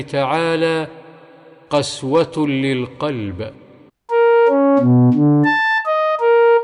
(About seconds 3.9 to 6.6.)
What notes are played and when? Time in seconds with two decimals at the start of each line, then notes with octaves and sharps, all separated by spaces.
4.10 A#4
4.48 C#4
4.79 B2
5.14 D3
5.44 A5
5.86 D#5
6.20 A#4